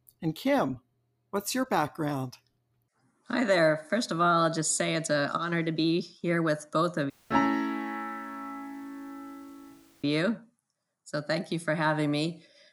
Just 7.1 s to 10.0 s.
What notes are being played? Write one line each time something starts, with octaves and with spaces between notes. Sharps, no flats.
A3 C#4 E4 A#5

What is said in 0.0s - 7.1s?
And Kim, what's your background? Hi there. First of all, I'll just say it's an honor to be here with both of